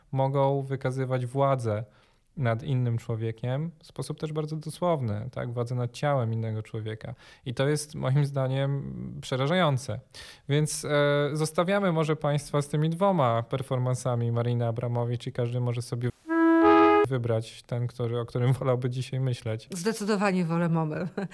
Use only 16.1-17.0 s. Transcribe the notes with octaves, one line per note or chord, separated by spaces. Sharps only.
E4
G#4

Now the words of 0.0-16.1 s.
mogą wykazywać władzę nad innym człowiekiem w sposób też bardzo dosłowny, tak? władzę nad ciałem innego człowieka. I to jest moim zdaniem przerażające. Więc e, zostawiamy może Państwa z tymi dwoma performansami Marina Abramowicz i każdy może sobie